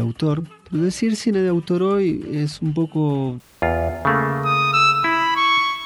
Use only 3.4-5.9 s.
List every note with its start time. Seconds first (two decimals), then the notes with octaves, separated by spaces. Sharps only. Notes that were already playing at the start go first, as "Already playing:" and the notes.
3.62 E2 F4
4.05 C#3 A3 A#3
4.45 D#6
4.73 E6
5.04 E4 B5
5.36 C#6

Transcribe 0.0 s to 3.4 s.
autor, pero decir cine de autor hoy es un poco